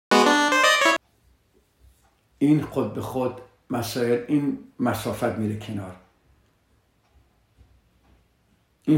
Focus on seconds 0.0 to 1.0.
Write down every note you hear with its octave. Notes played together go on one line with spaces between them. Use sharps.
G#3 B3 F#4
D4
C5
D5 D#5 D#6
E4 C#5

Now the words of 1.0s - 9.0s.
این خود به خود مسائل این مسافت میره کنار. این